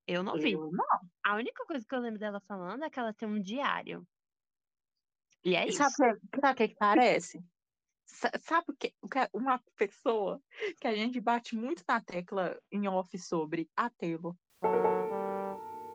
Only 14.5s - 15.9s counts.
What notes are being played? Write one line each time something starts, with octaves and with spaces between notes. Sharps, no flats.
F#3 A4
A#4
A4
G3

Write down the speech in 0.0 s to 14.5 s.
Eu não vi. Eu não. A única coisa que eu lembro dela falando é que ela tem um diário. E é E isso. sabe o que, que que parece? Sa- Sabe o que, que é uma pessoa que a gente bate muito na tecla em off sobre a Taylor?